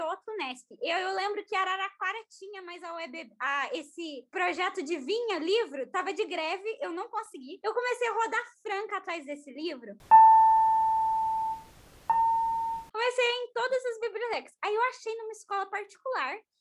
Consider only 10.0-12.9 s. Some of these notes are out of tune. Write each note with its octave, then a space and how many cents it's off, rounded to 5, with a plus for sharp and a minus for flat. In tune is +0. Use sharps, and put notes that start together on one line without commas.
A5 +15
A#5 -45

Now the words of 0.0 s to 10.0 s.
outro Unesp. Eu, eu lembro que Araraquara tinha, mas a UEBB, a, esse projeto de vinha livro estava de greve, eu não consegui. Eu comecei a rodar franca atrás desse livro.